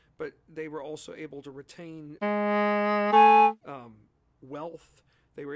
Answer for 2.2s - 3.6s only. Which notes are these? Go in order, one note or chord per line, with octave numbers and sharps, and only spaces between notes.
G#3
A3 G#5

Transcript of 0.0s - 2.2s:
but they were also able to retain